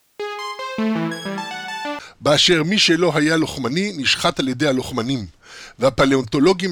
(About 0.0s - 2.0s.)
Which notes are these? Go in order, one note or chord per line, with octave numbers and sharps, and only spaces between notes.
G#4
C6
C5
A3
E3
G#6
G3
A5
F#5
A5
D4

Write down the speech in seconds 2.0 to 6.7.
באשר מי שלא היה לוחמני נשחט על ידי הלוחמנים. והפלאונטולוגים